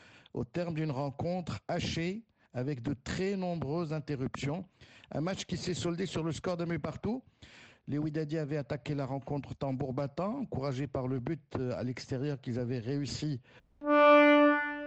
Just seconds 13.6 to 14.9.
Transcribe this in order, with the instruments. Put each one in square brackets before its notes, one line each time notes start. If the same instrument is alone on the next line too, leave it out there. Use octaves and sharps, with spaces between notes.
[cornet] D4